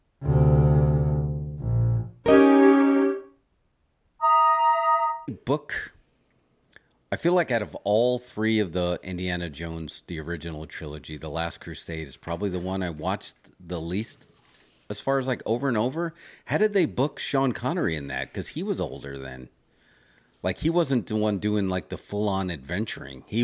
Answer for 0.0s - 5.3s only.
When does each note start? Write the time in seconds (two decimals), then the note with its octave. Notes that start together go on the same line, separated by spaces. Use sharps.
0.23 D2 C3
1.60 A#1
2.26 C#4 D#4 G4 A#4 C#5 D#5
4.20 E5 A#5 D#6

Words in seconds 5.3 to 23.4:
book? I feel like out of all three of the Indiana Jones, the original trilogy, The Last Crusade is probably the one I watched the least as far as like over and over. How did they book Sean Connery in that? Because he was older then. Like he wasn't the one doing like the full on adventuring. He